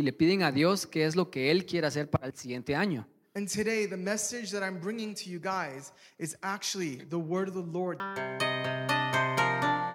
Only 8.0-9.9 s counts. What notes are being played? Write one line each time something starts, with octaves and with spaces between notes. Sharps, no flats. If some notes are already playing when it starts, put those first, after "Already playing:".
Already playing: G3 G5
C3
C3 D#5
C3
D4 D#5
C3 C5
F3 A#4
D4